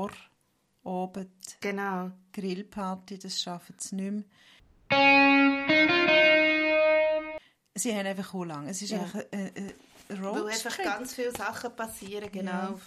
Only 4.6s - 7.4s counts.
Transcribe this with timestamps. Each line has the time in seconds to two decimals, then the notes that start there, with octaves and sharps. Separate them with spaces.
4.92 C#4
5.69 D#4
5.89 F4
6.08 D#4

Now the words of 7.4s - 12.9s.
Sie haben einfach u lang. Es ist Ja. einfach ein, ein ein Weil einfach Roadtrip. ganz viele Sachen passieren, genau, Ja.